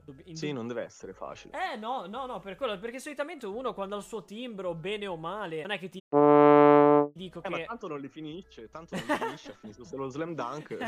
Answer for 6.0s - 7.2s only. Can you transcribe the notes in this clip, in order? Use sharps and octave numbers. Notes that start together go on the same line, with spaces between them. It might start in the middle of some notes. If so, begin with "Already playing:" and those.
D3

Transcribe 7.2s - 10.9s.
dico eh, che. Ma tanto non li finisce. Tanto non li finisce. ha finito solo Slam Dunk.